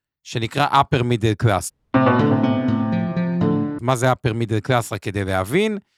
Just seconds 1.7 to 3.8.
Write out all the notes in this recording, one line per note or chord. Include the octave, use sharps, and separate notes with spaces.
A2 C3
B2
A2 D3
C3
C3 B3
A2
F3
F3
A2 D3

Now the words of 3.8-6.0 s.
מה זה upper middle class? רק כדי להבין,